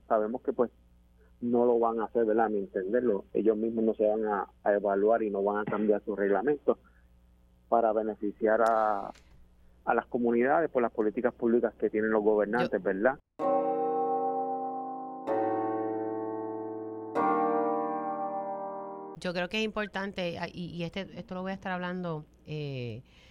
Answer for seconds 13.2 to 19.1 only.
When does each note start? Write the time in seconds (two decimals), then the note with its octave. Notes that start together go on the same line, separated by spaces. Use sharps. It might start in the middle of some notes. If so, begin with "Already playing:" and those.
13.39 D#3 F#3 C4
15.27 A2 A3 D#4 F#4
17.15 D#3 G3 A#3 D4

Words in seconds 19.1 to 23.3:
Yo creo que es importante, y, y este, esto lo voy a estar hablando eh,